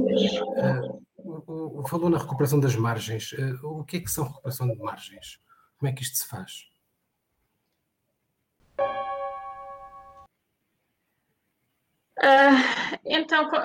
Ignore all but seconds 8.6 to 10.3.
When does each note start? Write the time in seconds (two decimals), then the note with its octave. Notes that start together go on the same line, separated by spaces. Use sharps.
8.79 C#5 G5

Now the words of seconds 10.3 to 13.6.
Uh, então,